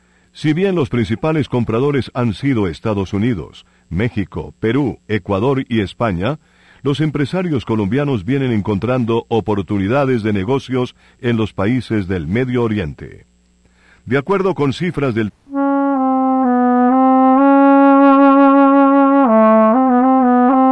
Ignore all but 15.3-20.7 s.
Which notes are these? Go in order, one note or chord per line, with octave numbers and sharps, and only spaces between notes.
C#4
C4
B3
C4
C#4
A3
C4
B3
C4
B3
C#4
C4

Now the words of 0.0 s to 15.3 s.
Si bien los principales compradores han sido Estados Unidos, México, Perú, Ecuador y España, los empresarios colombianos vienen encontrando oportunidades de negocios en los países del Medio Oriente. De acuerdo con cifras del